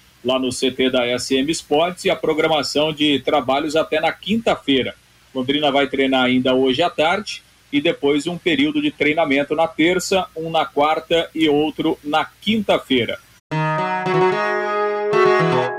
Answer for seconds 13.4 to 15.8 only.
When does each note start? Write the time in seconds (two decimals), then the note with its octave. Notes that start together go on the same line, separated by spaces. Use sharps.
13.51 D#3
13.78 F#3
14.05 F#3 F#4
14.14 E3
14.21 F#3
14.32 G#3
14.59 G#4
15.12 A3 F#4
15.25 G#3
15.39 E3
15.52 B2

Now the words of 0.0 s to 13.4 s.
lá no CT da SM Sports e a programação de trabalhos até na quinta-feira. Londrina vai treinar ainda hoje à tarde e depois um período de treinamento na terça, um na quarta e outro na quinta-feira.